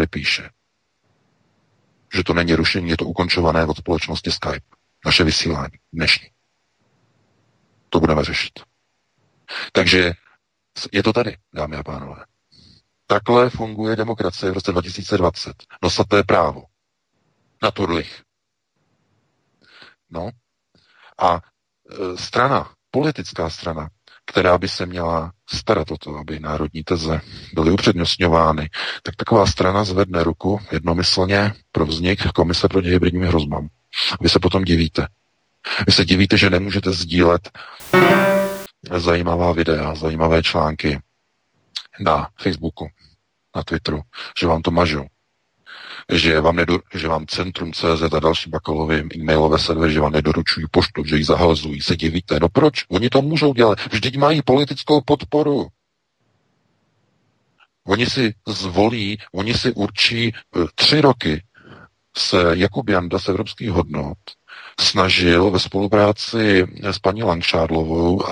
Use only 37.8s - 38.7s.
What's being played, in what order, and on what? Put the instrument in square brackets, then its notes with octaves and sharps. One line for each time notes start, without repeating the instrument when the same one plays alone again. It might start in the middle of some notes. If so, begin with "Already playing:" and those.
[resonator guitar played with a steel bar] F#3
F3
G3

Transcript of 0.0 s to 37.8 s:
tady píše že to není rušení, je to ukončované od společnosti Skype. Naše vysílání dnešní. To budeme řešit. Takže je to tady, dámy a pánové. Takhle funguje demokracie v roce 2020. Nosaté právo. Na turlich. No. A e, strana, politická strana, která by se měla starat o to, aby národní teze byly upřednostňovány, tak taková strana zvedne ruku jednomyslně pro vznik Komise proti hybridním hrozbám. Vy se potom divíte. Vy se divíte, že nemůžete sdílet